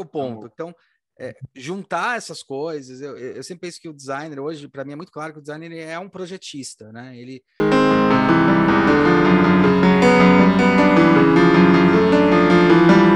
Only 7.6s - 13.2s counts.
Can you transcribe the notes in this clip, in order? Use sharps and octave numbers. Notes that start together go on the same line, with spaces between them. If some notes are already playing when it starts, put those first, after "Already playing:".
Already playing: D#3 G#3
C4
G#2
C3
E3
G3
E2
D3
F3
F#2
F#2
C#3
F#3
B3
F#2
G3
B3
D4
E3
C#3
F3
F#2
F#2
A3
D4
F3
F3
E3
G3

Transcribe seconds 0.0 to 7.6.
ponto. É um então, é, juntar essas coisas, eu, eu sempre penso que o designer hoje, para mim é muito claro que o designer é um projetista, né? Ele,